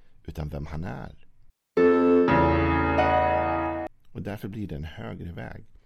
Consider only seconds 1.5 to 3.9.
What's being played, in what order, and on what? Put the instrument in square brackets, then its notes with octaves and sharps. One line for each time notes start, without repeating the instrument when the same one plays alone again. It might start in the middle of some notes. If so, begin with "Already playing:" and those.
[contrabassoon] F2 [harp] A4
[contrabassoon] A1 [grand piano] E2 C#3
[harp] D#5 F#5